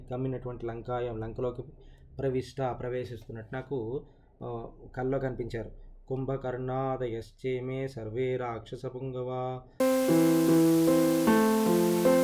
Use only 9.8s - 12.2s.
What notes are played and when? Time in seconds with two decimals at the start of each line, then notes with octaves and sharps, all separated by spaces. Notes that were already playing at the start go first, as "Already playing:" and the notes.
Already playing: C4
10.08 E3
10.48 E3
10.87 C4
11.27 A3
11.66 F3
12.05 C4